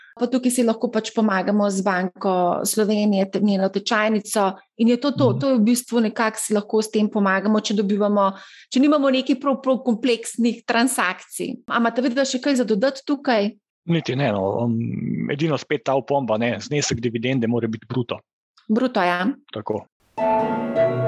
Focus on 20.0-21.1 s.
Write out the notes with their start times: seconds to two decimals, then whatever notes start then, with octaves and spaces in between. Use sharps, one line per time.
20.18 F2 B3 E5 A5
20.39 D#3 F3 G#3 A#3 B3 C#4
20.76 B2 F#4 A#4 E5